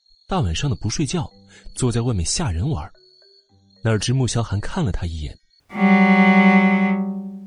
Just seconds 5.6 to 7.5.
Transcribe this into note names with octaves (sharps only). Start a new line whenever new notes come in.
F#3 G3